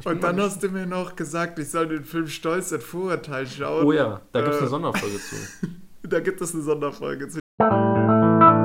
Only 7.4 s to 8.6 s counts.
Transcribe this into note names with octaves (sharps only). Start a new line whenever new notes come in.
A3
A2 G3
A2
A3
E3
E4
A2 A3 D4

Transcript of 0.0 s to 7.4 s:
Ich und dann hast du mir noch gesagt, ich soll den Film Stolz und Vorurteil schauen. Oh ja, da gibt es eine äh, Sonderfolge zu. da gibt es eine Sonderfolge zu.